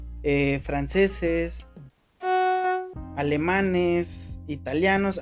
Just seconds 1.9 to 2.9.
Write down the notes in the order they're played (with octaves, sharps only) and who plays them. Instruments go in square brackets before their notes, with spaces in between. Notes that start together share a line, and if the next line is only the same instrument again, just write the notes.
[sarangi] F#4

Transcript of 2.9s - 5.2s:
alemanes, italianos.